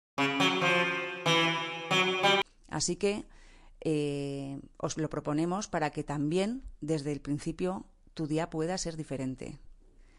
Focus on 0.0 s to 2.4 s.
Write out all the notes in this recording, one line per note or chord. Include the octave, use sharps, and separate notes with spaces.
C#3
F#3
F3
E3
F#3
G3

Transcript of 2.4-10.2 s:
Así que eh, os lo proponemos para que también desde el principio tu día pueda ser diferente.